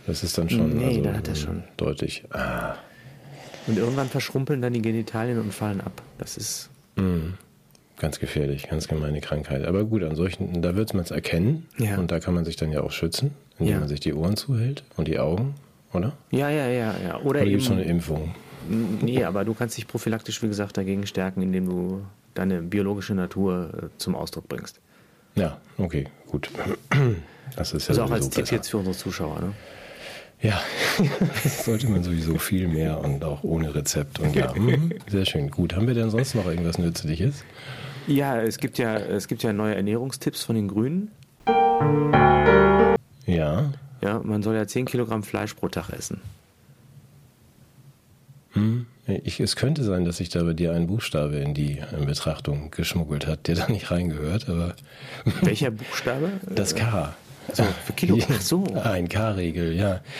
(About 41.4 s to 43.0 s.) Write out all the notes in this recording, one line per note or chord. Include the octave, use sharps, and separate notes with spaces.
A#3 G5
D3
D2 G5
G3 A#4
A#3 A4